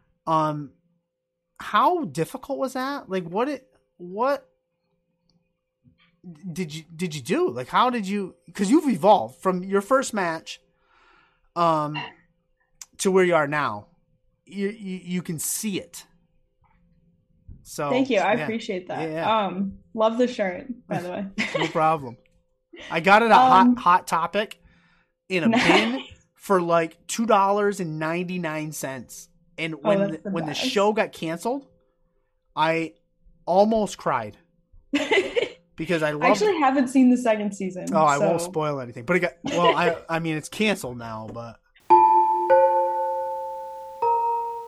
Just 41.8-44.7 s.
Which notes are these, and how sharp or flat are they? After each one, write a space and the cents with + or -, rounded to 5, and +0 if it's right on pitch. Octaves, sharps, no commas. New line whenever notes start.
F4 +15 A5 +0
C5 +30 A5 +0
A#4 +0 A#5 +0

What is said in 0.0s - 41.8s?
Um, how difficult was that? Like, what it, what did you did you do? Like, how did you? Because you've evolved from your first match, um, to where you are now. You you, you can see it. So thank you. I yeah. appreciate that. Yeah. Um, love the shirt, by the way. no problem. I got it at um, hot hot topic in a bin for like two dollars and ninety nine cents. And oh, when oh, the, when best. the show got canceled, I almost cried. because I, I actually haven't seen the second season. Oh, so. I won't spoil anything. But it got well. I I mean, it's canceled now, but